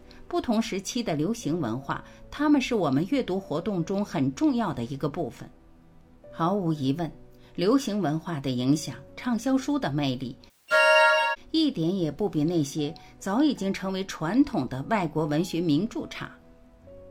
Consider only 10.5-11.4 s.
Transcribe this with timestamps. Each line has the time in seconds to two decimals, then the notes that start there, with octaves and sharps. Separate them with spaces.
10.71 C#5 D#5 A#5 F6 F7